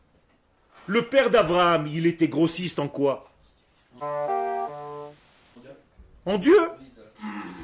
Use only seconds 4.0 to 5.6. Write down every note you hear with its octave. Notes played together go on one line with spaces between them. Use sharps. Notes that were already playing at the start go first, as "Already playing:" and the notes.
Already playing: D3
A#3 G4
D3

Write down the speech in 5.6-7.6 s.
En Dieu.